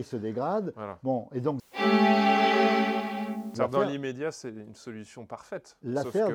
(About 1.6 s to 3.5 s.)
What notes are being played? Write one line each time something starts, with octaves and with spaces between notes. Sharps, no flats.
G#3 A3 C#4 G4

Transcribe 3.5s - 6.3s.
dans l'immédiat, c'est une solution parfaite. L'affaire